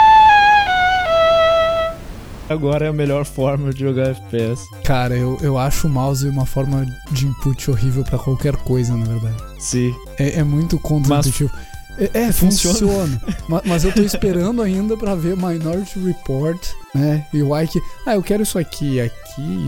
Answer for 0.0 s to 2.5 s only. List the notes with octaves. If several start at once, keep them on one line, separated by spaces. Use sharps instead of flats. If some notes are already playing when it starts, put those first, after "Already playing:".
Already playing: A5
G#5
F#5
E5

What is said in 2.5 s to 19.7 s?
agora é a melhor forma de jogar FPS. Cara, eu, eu acho o mouse uma forma de input horrível pra qualquer coisa, na verdade. Sim. É, é muito contra-intuitivo. É, é, Funciona. funciona. Ma- mas, eu tô esperando ainda pra ver Minority Report, né? E o Ike, ah, eu quero isso aqui, aqui,